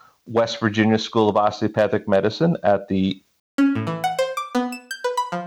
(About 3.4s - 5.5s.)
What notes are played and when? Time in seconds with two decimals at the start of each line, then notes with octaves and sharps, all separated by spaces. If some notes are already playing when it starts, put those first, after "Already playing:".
3.58 C#4
3.75 A2
3.87 E3
4.04 F#5
4.19 C5
4.37 D6
4.55 B3
4.72 E7
4.91 G6
5.04 B4
5.17 B5
5.32 F3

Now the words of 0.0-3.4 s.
West Virginia School of Osteopathic Medicine at the